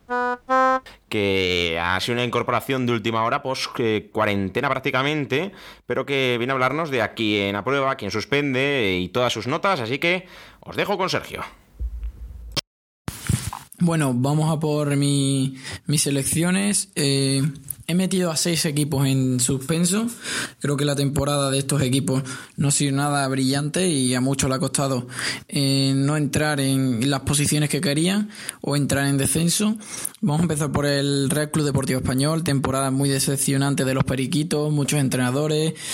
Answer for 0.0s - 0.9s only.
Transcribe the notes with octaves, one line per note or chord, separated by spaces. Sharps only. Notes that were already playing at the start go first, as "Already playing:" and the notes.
B3
C4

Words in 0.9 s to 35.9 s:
que ha sido una incorporación de última hora, pues cuarentena prácticamente, pero que viene a hablarnos de a quién aprueba, quién suspende y todas sus notas, así que os dejo con Sergio. Bueno, vamos a por mis selecciones. Eh, He metido a seis equipos en suspenso. Creo que la temporada de estos equipos no ha sido nada brillante y a muchos le ha costado eh, no entrar en las posiciones que querían o entrar en descenso. Vamos a empezar por el Real Club Deportivo Español. Temporada muy decepcionante de los periquitos, muchos entrenadores,